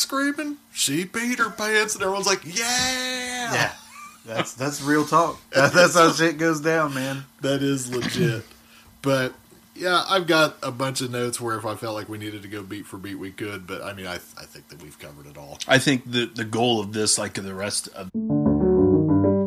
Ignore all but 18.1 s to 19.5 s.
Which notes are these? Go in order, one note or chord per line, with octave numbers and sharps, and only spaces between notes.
A3
D3
D2
F#3
G2
D#3
G2
G3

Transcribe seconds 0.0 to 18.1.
screaming? She beat her pants, and everyone's like, "Yeah, Yeah, that's that's real talk. That's how shit goes down, man. that is legit." but yeah, I've got a bunch of notes where if I felt like we needed to go beat for beat, we could. But I mean, I I think that we've covered it all. I think the the goal of this, like the rest of